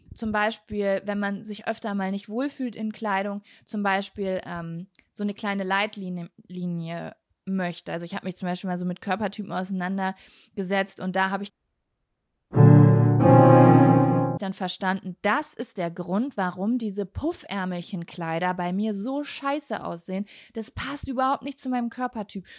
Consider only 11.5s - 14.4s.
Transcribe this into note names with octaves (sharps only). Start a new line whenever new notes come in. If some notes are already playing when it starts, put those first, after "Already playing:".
A#2 D3 F#3
B2 D#3 F3 C4 C#4